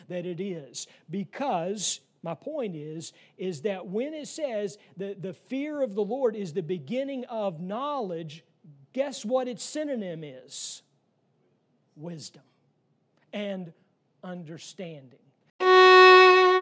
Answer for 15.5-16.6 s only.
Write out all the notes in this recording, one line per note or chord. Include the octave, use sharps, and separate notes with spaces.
F#4